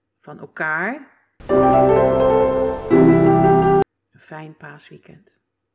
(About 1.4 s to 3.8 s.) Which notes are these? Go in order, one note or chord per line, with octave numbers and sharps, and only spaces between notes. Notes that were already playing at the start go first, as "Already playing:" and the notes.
C2 C3 G3 C4 D5
G5
E5
G4
A4
C5
C5
A4
C5
C2 C3 E3 G3 E4
E4
G4
G4
G4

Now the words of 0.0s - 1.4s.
van elkaar.